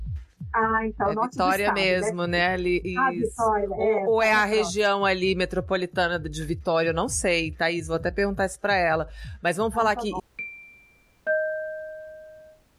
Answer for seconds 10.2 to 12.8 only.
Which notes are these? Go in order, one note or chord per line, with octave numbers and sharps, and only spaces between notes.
D7
D#5 G6